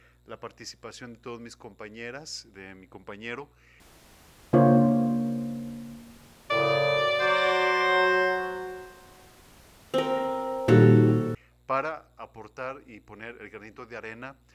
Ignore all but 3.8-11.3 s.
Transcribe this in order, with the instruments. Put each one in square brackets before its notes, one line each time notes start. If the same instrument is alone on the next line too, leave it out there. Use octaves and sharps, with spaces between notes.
[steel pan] C#3 A#3 D4 F4 C5 C#5
[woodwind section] F#2 A2 C#3 [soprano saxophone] D5
[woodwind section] F#3 F#4 [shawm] C5
[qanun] C4 A#4
[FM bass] A#2 [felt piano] D#3 G3 [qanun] F#4 A4 C#5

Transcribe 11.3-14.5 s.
para aportar y poner el granito de arena